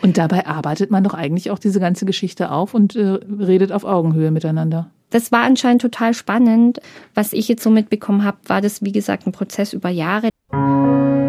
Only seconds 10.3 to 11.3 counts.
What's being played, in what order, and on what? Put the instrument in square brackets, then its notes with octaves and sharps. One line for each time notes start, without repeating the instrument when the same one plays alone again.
[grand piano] C#3 [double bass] C#4
[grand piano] B3